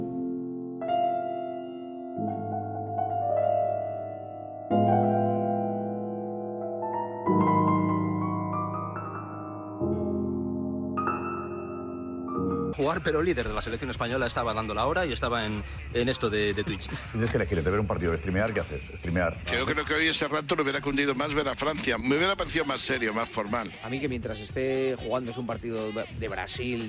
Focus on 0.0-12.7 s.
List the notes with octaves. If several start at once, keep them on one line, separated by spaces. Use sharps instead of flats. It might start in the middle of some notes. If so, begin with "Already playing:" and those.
Already playing: C3 F3 A3 C4 F5
E5
F5
G#2 E3 A3 F5
F#5
F5
F#5
F5
F#5
F5
F#5
F5
D5
D#5
E5
F5
A2 F3 G#3 B3 F5
G5
F#5
E5
F5
F5
E5
A5
A#5
G#2 D#3 F#3 B5
C6
B5
C6
C6
C#6
D6
D#6
E6
D#6
E6
F2 C3 F3 G#3
D#6
E6
D6
F2 D3 F#3 A#3 C#4 D#6
D#6